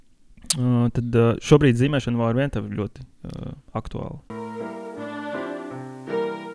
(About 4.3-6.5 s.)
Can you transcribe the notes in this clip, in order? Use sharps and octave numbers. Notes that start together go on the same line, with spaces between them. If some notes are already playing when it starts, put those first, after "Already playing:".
Already playing: A2 A#4
G3 A#3 E4
A2 D4
F3 C4 E4 G4
C3
E3 G3 A#3 A#4